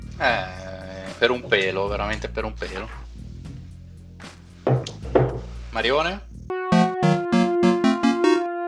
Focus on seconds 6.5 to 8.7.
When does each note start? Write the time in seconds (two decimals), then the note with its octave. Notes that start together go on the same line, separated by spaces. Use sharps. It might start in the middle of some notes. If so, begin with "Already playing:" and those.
Already playing: F#4
6.72 F3 A3
7.03 D#3 F#3 F4
7.33 F#3 A#3
7.63 F#3 A#3
7.84 A3 C4
8.04 A#3 C#4
8.24 D#4 F#4